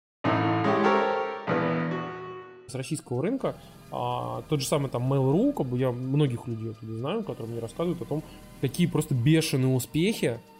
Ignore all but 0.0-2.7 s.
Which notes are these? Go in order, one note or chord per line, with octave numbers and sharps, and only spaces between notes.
A1 F#2 A2 E3 D#4
G#3 C#4 E4 G4
G4 A4 A#4 C5 C#5
A#1 E2 B3
F#4